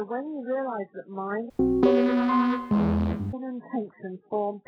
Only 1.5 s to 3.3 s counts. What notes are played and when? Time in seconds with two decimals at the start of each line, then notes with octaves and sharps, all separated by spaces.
1.59 B1 C4 F#4
1.83 B3 G4 C#5
2.29 C6
2.71 E2 G#3
3.20 G2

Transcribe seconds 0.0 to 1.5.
when you realize that mind